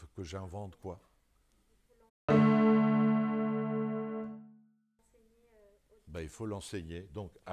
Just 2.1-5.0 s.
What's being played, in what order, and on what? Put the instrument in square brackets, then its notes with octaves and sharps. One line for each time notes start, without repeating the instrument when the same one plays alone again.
[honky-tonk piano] D3 A3